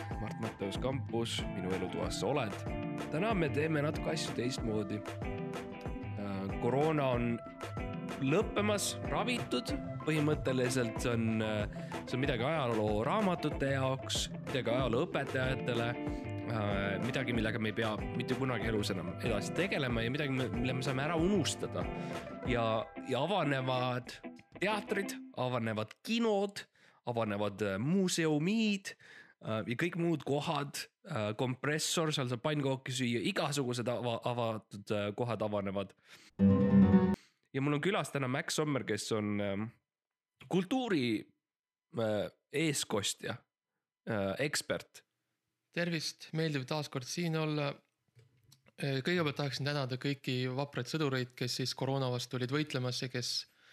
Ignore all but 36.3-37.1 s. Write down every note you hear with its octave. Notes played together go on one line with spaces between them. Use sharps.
G2 G3
C3 C4
C3 C4
G2 G3
F#2 F#3
F#3